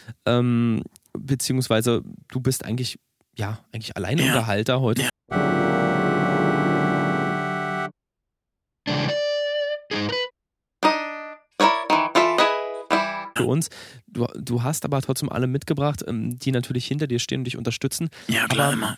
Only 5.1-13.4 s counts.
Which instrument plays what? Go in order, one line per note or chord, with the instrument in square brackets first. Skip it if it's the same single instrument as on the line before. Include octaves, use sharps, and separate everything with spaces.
[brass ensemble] G#1 C#2 A#2 [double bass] D3 F#3 [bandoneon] G4 E5 F#5
[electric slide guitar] C#3 E3 G#3 D4
D5
G#2 B2 D#4 G#4
A#4 B4
[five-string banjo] D4 D#4 D#5
E4 G#4 A#4 C#5 D5
D#3 E3
E3 F4 A4 E5
E4 G#4 B4 D#5
E3 G3 E4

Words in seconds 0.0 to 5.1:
ähm, beziehungsweise du bist eigentlich ja, eigentlich Alleinunterhalter heute Ja.